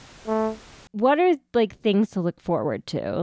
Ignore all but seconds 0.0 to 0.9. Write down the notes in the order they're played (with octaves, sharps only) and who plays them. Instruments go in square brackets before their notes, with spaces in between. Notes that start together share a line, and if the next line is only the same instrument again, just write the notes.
[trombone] A3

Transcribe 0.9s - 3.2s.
what are like things to look forward to?